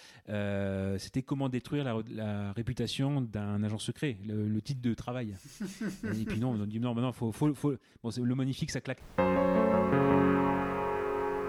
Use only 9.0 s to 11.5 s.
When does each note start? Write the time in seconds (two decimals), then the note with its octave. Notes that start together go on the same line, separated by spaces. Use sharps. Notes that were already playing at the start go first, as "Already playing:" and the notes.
9.18 F#2 C5
9.36 F#2 C#5
9.55 A3 C#5
9.73 F#2 C#5
9.92 C#3
10.11 F#2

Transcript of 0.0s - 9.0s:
Euh, c'était comment détruire la, réputation d'un agent secret, le, titre de travail. et puis non, on dit non, maintenant faut, faut, faut bon, le magnifique, ça claque